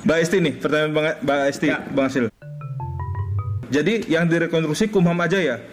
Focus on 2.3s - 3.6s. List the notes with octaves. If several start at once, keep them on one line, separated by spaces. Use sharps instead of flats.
D3
C3
F2
G2
G2
G#2
B2